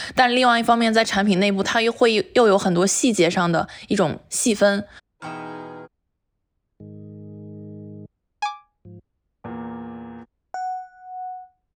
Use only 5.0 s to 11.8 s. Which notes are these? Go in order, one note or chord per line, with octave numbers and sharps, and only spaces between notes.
E2 B2 D#4 G#4 E5 G5 F6
G#2 D#3 G#3
G#5 D6
G#2 F3
E2 A#2 A#3
F#5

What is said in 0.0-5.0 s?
但另外一方面在产品内部他又会又有很多细节上的一种细分。